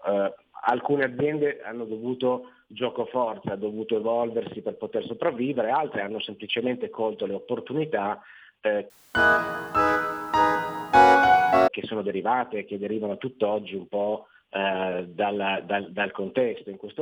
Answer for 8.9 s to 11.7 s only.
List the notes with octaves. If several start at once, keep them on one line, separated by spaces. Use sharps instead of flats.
A#3 E4 G#4 D#5 F#6
D#4 G#4 B4 E6
D#4 G#4 B4 A#5
A#3 C#4 F#4 B4 F#5 G#5
F#5
A#3 C#4 F#4 E5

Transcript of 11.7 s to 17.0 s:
che sono derivate che derivano tutt'oggi un po' eh, dal, dal, dal, contesto in questo